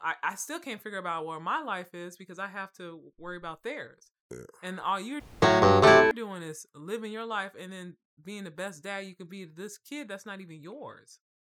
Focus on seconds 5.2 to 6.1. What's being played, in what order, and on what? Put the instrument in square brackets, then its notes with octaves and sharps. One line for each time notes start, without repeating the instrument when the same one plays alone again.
[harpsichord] A2 [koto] F#3
[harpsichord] G2
[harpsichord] C3 [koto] A3 E4